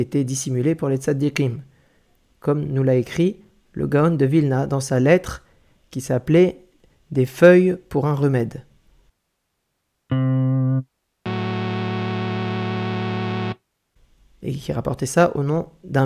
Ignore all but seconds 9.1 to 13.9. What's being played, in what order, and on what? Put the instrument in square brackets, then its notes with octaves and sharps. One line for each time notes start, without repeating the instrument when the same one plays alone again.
[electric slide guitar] C3
[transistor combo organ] A2 F#3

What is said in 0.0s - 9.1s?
était dissimulée pour les tzaddikim, comme nous l'a écrit le Gaon de Vilna dans sa lettre qui s'appelait Des feuilles pour un remède,